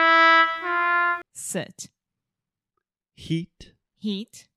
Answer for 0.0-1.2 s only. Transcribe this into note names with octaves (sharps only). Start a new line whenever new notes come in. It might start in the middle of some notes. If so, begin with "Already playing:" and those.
Already playing: E4
F4